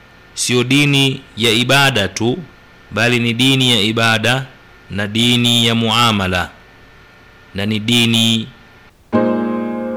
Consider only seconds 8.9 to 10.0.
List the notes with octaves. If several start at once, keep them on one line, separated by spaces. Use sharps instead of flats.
A#2 G#3 D#4 G#4 C5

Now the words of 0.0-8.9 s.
sio dini ya ibada tu bali ni dini ya ibada na dini ya muamala na ni dini